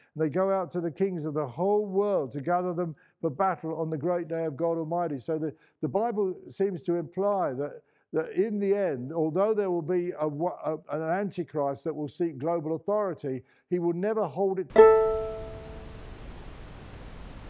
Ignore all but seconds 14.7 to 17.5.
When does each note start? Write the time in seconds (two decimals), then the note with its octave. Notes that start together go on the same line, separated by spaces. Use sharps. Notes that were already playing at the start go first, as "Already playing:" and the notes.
14.76 A4 E5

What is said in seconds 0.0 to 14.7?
And they go out to the kings of the whole world to gather them for battle on the great day of God Almighty. So the, the Bible seems to imply that, that in the end, although there will be a, a, an antichrist that will seek global authority, he will never hold it